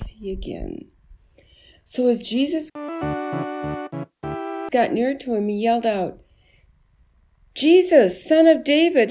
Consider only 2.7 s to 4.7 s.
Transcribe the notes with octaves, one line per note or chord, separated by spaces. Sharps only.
D4
E4
D2 D4 F#4
C#3 E3
D2
C#3 E3
D2 E4 G4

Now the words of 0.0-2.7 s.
see again. So as Jesus